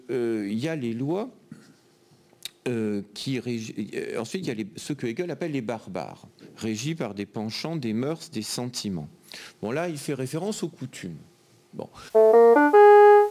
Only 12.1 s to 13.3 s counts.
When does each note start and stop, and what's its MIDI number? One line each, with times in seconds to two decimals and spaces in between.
12.15 12.31 57
12.33 12.55 58
12.55 12.67 62
12.73 13.22 68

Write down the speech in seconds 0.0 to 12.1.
euh, il y a les lois qui ensuite il y a ce que Hegel appelle les barbares, régis par des penchants, des mœurs, des sentiments. Bon, là, il fait référence aux coutumes. Bon,